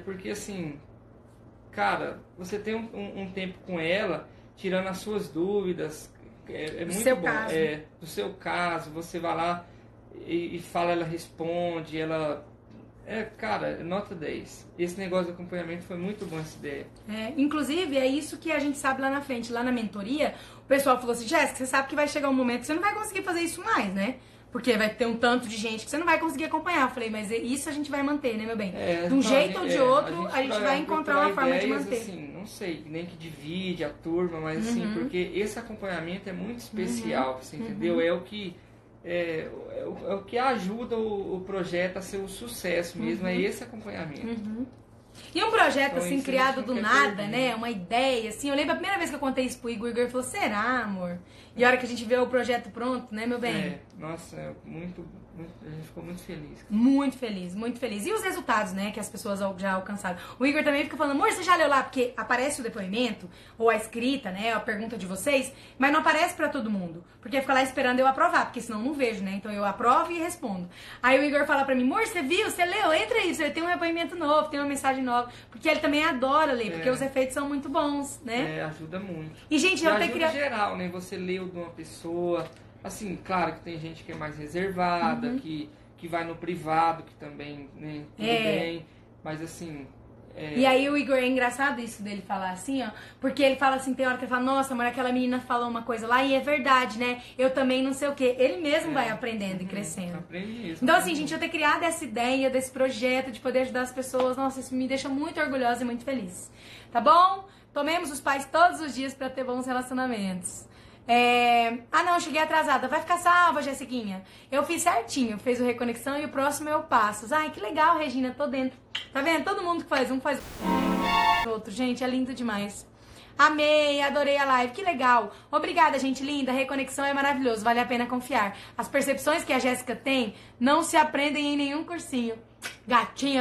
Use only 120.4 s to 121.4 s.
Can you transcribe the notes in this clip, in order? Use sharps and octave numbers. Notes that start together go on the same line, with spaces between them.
F#3 A3 C4 D#4 E4
F5 A5 A#5 C#6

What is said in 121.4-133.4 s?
o outro. Gente, é lindo demais. Amei, adorei a live, que legal. Obrigada, gente linda. Reconexão é maravilhoso, vale a pena confiar. As percepções que a Jéssica tem não se aprendem em nenhum cursinho. Gatinha,